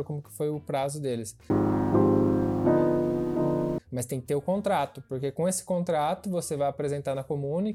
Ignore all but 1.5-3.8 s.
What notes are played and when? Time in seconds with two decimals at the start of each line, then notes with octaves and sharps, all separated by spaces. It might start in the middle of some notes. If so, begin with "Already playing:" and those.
Already playing: G#1 G#2 F3 C4 G4
1.92 G#1 G#2 F3 C4 G4
2.64 D3 F3 B3 D#4
3.36 D3 F3 B3 D#4